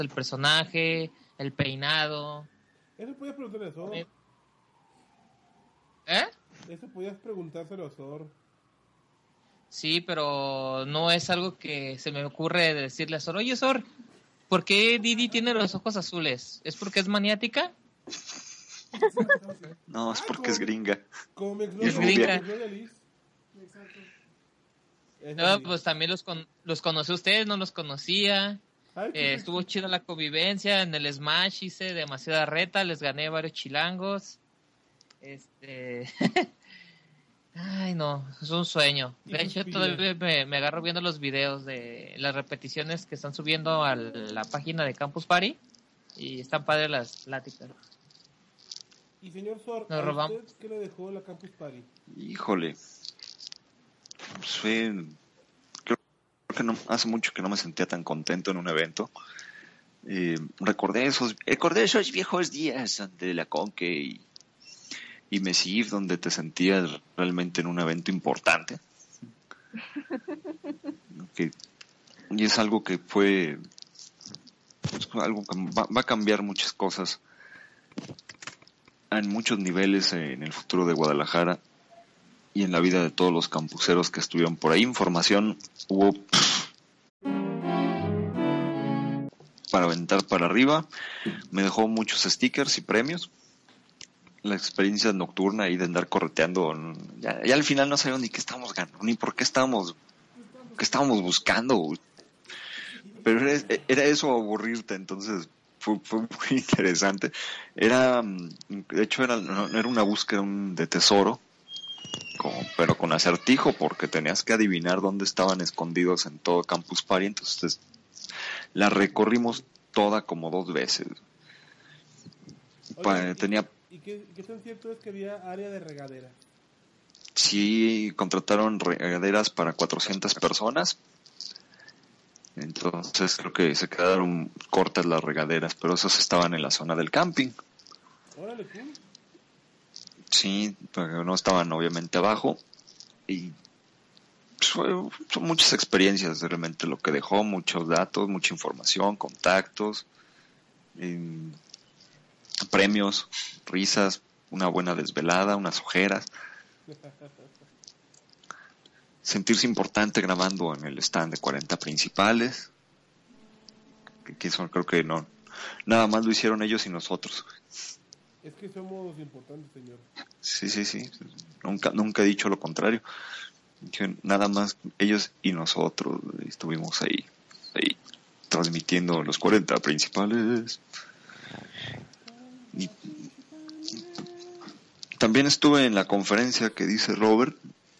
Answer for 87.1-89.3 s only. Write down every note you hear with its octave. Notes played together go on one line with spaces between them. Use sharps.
E3 G3 A#3 C#4
F3 A3 C#4 E4 F4 G4
G2 E3 G#3
D3 F#3 B3 D4 E4
C#3 E3 A3 C#4